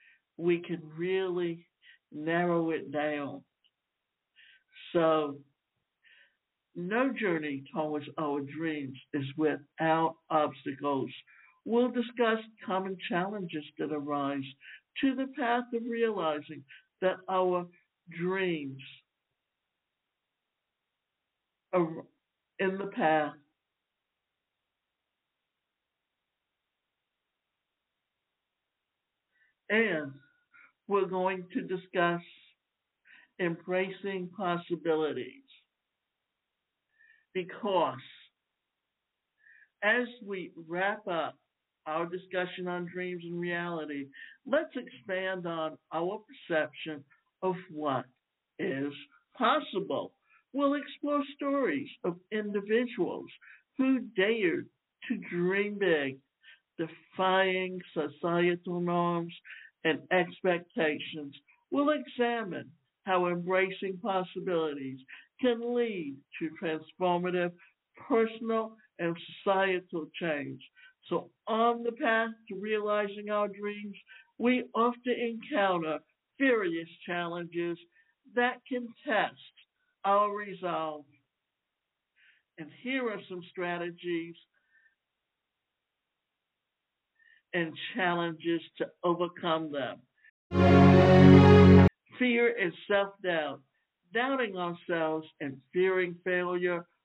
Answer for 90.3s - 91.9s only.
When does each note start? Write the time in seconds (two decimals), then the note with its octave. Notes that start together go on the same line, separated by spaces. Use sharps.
90.50 F#2 C#3 F#3 F4
90.87 F#4
91.24 G#4